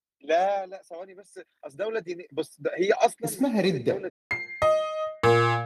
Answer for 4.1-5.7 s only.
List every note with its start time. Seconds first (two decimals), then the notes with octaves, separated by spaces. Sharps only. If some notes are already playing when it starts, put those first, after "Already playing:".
4.31 C7
4.62 D#5
5.23 A#2